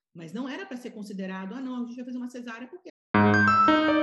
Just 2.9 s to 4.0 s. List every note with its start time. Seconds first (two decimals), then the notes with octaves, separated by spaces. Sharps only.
3.14 G#2
3.34 G6
3.48 E6
3.68 D#4
3.88 D5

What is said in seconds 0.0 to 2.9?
Mas não era para ser considerado, ah, não, a gente vai fazer uma cesárea porque